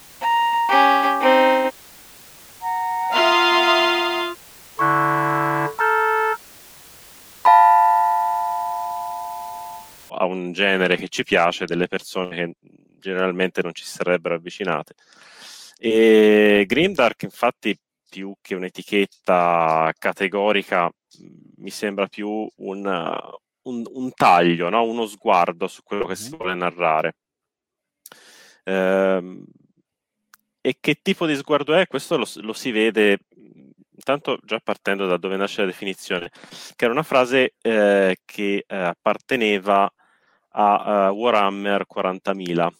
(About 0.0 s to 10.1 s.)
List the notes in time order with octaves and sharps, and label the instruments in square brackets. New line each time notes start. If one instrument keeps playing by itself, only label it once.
[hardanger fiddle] A#5
C#4 G4
C4 D#4
[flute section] F#5 A#5
[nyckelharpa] F4 F5 [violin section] E5 C6 D#6
[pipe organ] D3 E4 [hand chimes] C#6 F#6
[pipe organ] A4 [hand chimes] A#5 F6 G6
[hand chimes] F5 A5 B5